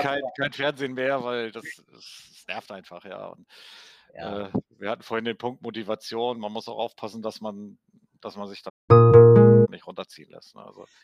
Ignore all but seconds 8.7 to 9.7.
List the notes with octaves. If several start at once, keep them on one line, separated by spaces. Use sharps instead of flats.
A#2 D#6
A#2
G#3